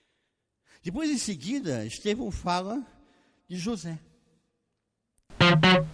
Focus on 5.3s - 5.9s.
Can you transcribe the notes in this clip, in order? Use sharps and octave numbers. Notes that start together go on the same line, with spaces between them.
F3
F#3